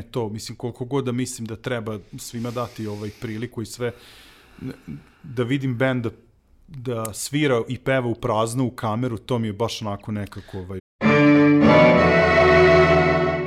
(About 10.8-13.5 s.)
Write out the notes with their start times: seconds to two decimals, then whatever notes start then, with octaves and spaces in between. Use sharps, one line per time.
11.04 D3 D5
11.61 B2 D#3 F3 C#5 D5
11.95 E2 D3 F#4 E5